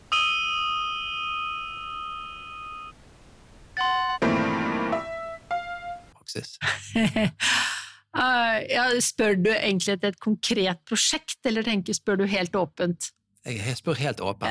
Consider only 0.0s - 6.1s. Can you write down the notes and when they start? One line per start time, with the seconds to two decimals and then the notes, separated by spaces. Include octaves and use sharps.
0.12 D#6 E6 D#7 G7
3.77 F#5 C6 A6
4.22 G2 A#2 D#3 E3 A3 C4
4.92 E5
5.51 F5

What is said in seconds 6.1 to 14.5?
praksis? uh, ja, spør du egentlig etter et konkret prosjekt, eller tenker, spør du helt åpent? Jeg spør helt åpent.